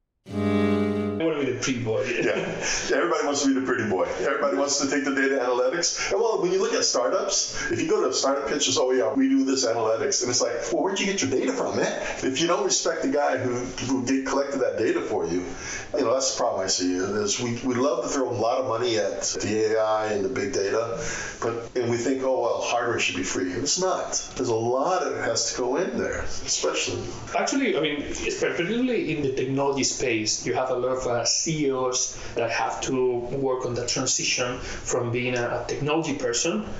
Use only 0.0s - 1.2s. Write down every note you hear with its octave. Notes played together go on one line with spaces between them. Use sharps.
G2 G#3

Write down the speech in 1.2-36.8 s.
want to be the pretty boy. Yeah. everybody wants to be the pretty boy. Everybody wants to take the data analytics. And well, when you look at startups, if you go to a startup pitch, it's oh yeah, we do this analytics, and it's like, well, where'd you get your data from, man? If you don't respect the guy who who did, collected that data for you, you know that's the problem I see. Is we, we love to throw a lot of money at the AI and the big data, but and we think, oh well, hardware should be free. It's not. There's a lot that has to go in there, especially. Actually, I mean, particularly in the technology space, you have a lot of uh, CEOs that have to work on the transition from being a, technology person